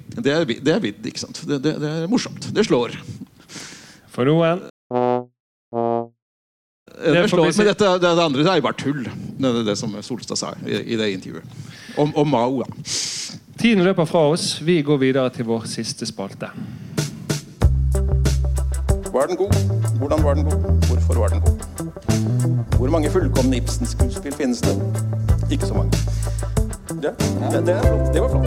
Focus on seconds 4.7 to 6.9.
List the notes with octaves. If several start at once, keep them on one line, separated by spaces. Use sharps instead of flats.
B2
A#2